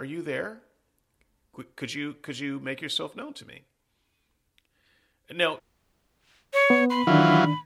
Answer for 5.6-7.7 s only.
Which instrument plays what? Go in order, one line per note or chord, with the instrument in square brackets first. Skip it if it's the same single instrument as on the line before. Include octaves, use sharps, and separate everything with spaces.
[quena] C#5
[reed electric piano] B3
[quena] B5 [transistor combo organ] C6
[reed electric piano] D#3 D4 [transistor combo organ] E3 F#3 F4